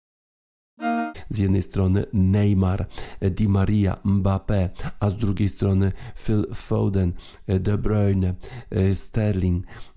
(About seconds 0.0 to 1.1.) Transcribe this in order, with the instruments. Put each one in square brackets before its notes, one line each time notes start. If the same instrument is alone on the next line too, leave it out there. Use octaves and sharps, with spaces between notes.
[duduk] A#3 [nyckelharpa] D#4 F5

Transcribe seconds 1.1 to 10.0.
Z jednej strony Neymar, Di Maria, Mbappé, a z drugiej strony Phil Foden, De Bruyne, Sterling.